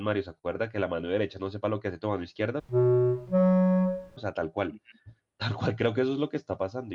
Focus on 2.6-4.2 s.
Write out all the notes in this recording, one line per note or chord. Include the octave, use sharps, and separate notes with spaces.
B2
F#3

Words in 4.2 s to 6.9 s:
O sea, tal cual, tal cual creo que eso es lo que está pasando.